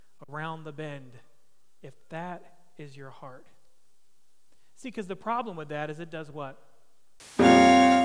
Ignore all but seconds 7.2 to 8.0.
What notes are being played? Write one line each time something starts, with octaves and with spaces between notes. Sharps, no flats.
F2 A#2 G3 C4 C#5 F5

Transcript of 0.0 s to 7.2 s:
around the bend if that is your heart. See, because the problem with that is it does what?